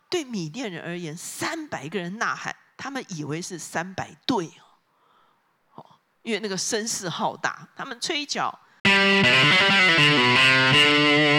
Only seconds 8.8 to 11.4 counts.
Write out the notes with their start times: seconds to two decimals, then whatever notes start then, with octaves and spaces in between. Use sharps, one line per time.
8.86 G3
9.24 B2
9.33 C3
9.42 D3
9.51 F#3
9.60 G3
9.70 G3
9.79 F#3
9.88 E3
9.98 D3
10.17 B2
10.36 C3
10.73 D3